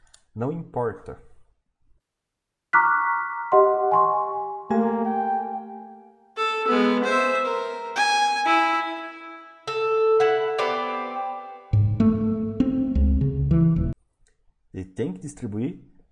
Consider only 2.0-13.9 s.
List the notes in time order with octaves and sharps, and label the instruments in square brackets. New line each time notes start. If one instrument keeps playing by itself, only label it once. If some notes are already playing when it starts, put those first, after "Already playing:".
[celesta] A#5 C#6 D6 F6 F#6 B6
G4 D#5 F#5 C6
G#5 C6 C#6
[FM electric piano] A3 G4 G#5 [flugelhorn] A#3
[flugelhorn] G5
[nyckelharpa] A4
G#3 B3
C5 E5
A#4
G#5
E4
[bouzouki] A4
E4 F#5
B3 C4 G4 D5
[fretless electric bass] G#2
A3
C4
C#2
C#3
E3
D#1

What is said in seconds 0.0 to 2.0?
Não importa.